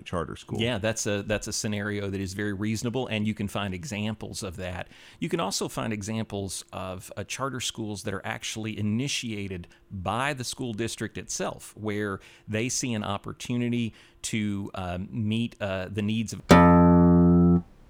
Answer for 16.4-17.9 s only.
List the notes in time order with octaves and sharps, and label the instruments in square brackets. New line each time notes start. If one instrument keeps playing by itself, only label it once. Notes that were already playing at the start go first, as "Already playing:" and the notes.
[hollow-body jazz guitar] F2